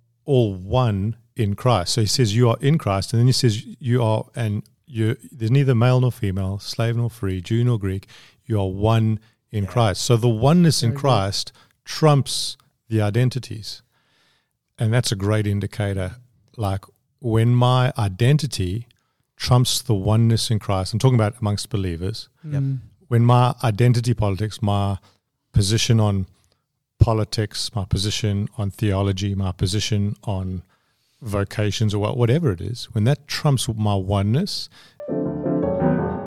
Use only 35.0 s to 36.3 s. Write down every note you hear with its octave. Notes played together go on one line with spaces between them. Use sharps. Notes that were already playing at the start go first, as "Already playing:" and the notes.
Already playing: D5
D3 F3 A3 C4
D2
D3 F3 A3 C4
E1 C#5
D#2 D#3 F#3 B3
E1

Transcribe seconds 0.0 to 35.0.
all one in Christ." So he says you are in Christ, and then he says you are, and you there's neither male nor female, slave nor free, Jew nor Greek. You are one in Yeah. Christ. So the oneness in Christ trumps the identities, and that's a great indicator. Like when my identity trumps the oneness in Christ. I'm talking about amongst believers Yep. Mm. when my identity politics, my position on politics, my position on theology, my position on vocations or whatever it is, when that trumps my oneness,